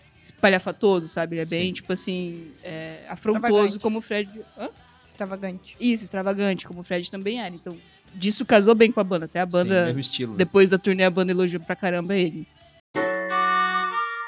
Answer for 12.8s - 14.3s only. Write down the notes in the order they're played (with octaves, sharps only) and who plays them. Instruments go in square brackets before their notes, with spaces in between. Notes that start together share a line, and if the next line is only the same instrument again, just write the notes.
[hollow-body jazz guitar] F#3 E4 A4 [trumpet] E5 [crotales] A6 A#6 C7
[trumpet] F#4 [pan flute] D6
[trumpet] A#4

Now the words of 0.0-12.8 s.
espalhafatoso, sabe? Ele é bem, Sim. tipo assim, é, afrontoso Extravagante. como o Fred. Hã? Extravagante. Isso, extravagante, como o Fred também era. Então, disso casou bem com a banda. Até a Sim, banda, mesmo estilo. depois da turnê, a banda elogiou pra caramba ele.